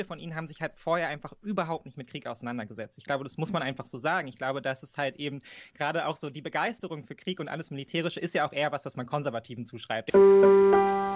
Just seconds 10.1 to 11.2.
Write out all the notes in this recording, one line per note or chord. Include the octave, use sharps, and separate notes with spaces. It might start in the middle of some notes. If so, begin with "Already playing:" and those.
G3
G3
G4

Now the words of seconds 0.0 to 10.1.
von ihnen haben sich halt vorher einfach überhaupt nicht mit Krieg auseinandergesetzt. Ich glaube, das muss man einfach so sagen. Ich glaube, dass es halt eben gerade auch so die Begeisterung für Krieg und alles Militärische ist ja auch eher was, was man Konservativen zuschreibt.